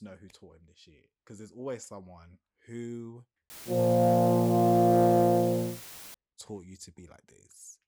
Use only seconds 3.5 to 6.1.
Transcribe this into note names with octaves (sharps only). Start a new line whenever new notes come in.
A#2 F3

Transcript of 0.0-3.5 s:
know who taught him this shit because there's always someone who